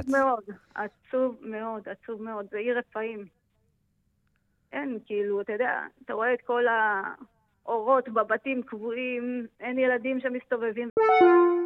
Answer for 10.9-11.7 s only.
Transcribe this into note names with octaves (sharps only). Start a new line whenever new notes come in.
A4
F#5
F4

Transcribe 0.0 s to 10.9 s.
עצוב מאוד, עצוב מאוד, עצוב מאוד. זה עיר רפאים. אין, כאילו, אתה יודע, אתה רואה את כל האורות בבתים קבועים, אין ילדים שמסתובבים